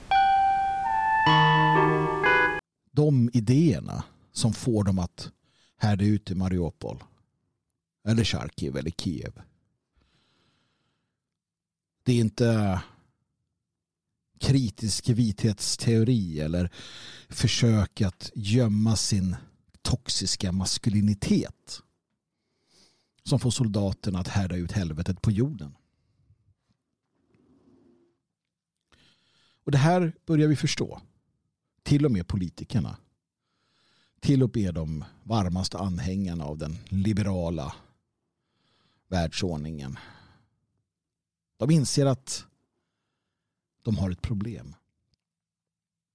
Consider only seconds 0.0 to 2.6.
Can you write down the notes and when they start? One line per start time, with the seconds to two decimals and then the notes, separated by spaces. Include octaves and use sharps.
0.11 G5 F#6
0.86 A5
1.27 D#3 B5 C#6
1.75 D#4 F#4 G4
2.24 G#4 B4